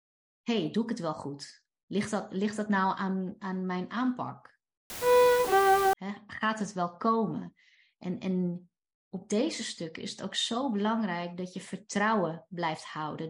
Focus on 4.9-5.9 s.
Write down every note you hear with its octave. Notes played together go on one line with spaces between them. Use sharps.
B4
G4